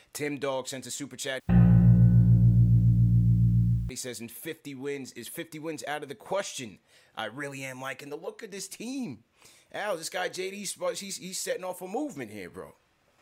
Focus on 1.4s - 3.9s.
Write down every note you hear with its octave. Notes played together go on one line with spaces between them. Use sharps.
A#1 B2 F3